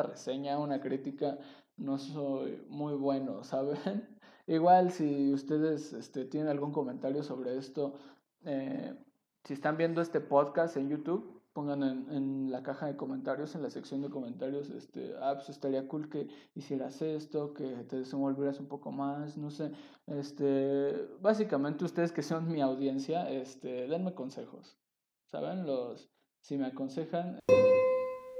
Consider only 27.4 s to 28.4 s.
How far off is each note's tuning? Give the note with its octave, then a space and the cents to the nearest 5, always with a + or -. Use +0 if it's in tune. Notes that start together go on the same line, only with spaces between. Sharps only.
C5 -30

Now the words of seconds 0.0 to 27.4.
reseña, una crítica, no soy muy bueno, ¿saben? Igual si ustedes este, tienen algún comentario sobre esto, eh, si están viendo este podcast en YouTube, pongan en, la caja de comentarios, en la sección de comentarios, este, ah, pues estaría cool que hicieras esto, que te desenvolvieras un poco más, no sé, este, básicamente ustedes que son mi audiencia, este, denme consejos, ¿saben? Los, si me aconsejan,